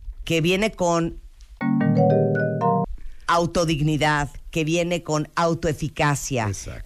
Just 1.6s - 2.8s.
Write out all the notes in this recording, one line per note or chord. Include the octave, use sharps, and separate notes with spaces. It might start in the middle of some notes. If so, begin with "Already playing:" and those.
D3 G3 A#3 C#4
A#2 D#3 G3 G#3
B4 C#5 F#5
G4 G#4 A#4 D#5
D#5 F#6
D3 F#3 A#4 F5 A#5 C6